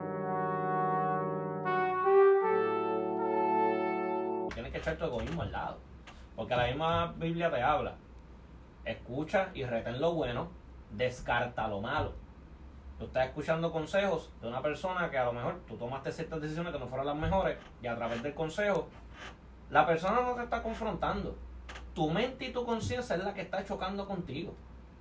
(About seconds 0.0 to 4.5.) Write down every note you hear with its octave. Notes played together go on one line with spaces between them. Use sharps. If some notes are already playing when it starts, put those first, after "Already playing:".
Already playing: G2 D#3 F#3
F#4
F#4
G4
A2 F#3 A4
A4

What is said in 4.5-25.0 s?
tienes que echar tu egoísmo al lado. Porque la misma Biblia te habla. Escucha y retén lo bueno descarta lo malo. Tú estás escuchando consejos de una persona que a lo mejor tú tomaste ciertas decisiones que no fueron las mejores y a través del consejo, la persona no te está confrontando. Tu mente y tu conciencia es la que está chocando contigo.